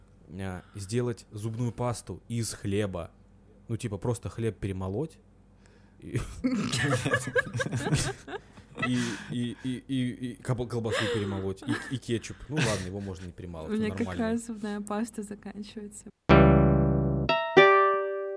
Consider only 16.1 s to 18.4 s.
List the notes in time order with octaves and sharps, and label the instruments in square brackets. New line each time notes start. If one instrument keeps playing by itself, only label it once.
[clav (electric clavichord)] C#2 E3 G3
[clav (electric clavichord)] E5 [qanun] A#5
[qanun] G4 D5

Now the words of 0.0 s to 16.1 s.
а, сделать зубную пасту из хлеба, ну типа просто хлеб перемолоть и и, и, и, и- колбасу перемолоть, и, и кетчуп. Ну ладно, его можно не У перемалывать, меня это как нормально. раз зубная паста заканчивается.